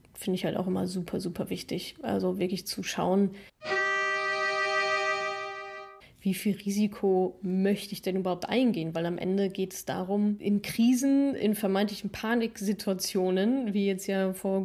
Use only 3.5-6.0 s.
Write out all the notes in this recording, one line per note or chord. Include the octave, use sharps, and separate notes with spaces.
G4 D#5